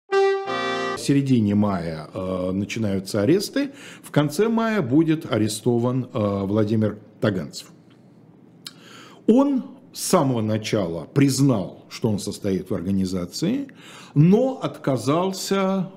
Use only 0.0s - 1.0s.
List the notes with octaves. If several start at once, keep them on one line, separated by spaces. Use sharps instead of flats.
G4
A#2 F3 C4 G4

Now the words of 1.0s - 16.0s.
середине мая начинаются аресты, в конце мая будет арестован Владимир Владимир Таганцев. Он с самого начала признал, что он состоит в организации, но отказался